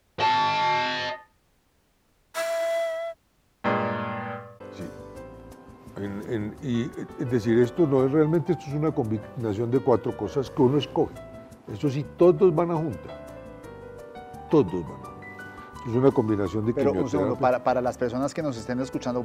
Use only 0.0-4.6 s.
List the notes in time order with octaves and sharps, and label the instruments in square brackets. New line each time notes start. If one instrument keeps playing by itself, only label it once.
[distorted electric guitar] D#5 A5
[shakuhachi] E5
[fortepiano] G2 A#2 G#3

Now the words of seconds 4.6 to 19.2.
Sí. Y es decir, esto no es realmente, esto es una combinación de cuatro cosas que uno escoge. Eso sí, todos van a junta todos van a morir. Es una combinación de Pero un segundo, para, para las personas que nos estén escuchando